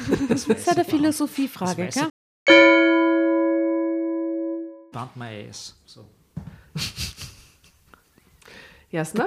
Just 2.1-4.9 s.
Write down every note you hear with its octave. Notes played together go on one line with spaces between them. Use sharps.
E4 C#5 C#7